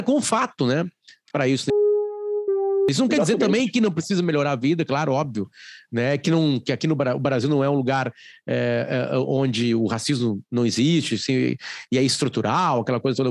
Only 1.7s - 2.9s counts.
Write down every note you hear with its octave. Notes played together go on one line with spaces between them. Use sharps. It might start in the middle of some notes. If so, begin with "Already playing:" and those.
Already playing: G#4
G4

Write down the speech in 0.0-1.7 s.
com o fato, né? Para isso.